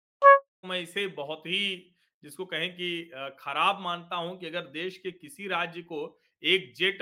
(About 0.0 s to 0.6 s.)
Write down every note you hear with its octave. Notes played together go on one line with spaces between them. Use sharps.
C#5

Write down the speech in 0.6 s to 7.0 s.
मैं इसे बहुत ही, जिसको कहें कि खराब मानता हूँ कि अगर देश के किसी राज्य को एक जेट